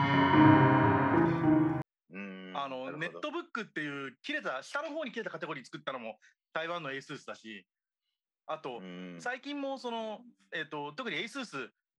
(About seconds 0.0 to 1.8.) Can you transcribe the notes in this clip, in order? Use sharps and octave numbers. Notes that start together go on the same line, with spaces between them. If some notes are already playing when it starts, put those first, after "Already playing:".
Already playing: C#3
F#2
G#2
C#3
C3
C#3
E3
D#3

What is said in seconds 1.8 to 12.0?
うんあのネットブックっていう切れた下の方に切れたカテゴリー作ったのも 台湾の ASUS だし あと 最近もその、えーと、特に ASUS